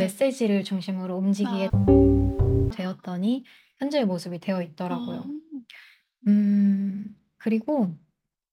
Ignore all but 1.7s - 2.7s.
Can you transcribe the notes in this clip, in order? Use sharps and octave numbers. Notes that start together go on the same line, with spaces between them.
G#2 G3
B1 G2 C#4 G4
D#1 F#2 B2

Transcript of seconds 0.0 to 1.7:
메시지를 중심으로 움직이게 아.